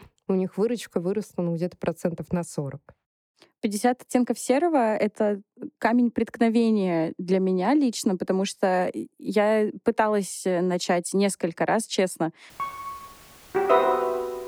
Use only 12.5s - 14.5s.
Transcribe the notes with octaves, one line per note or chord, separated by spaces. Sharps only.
C#6
F#4 G4
F#4 B4 C5 E5 D#6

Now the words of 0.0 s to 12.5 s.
у них выручка выросла ну, где-то процентов на 40. 50 оттенков серого— это камень преткновения для меня лично, потому что я пыталась начать несколько раз, честно,